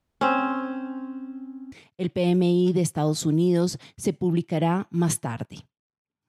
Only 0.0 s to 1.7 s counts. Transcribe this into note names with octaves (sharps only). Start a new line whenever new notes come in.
C4 C#4